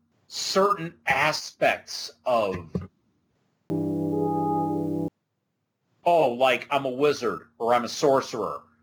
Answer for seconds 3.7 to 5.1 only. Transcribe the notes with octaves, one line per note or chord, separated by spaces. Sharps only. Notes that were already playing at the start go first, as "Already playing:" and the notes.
Already playing: G2 E3
G#4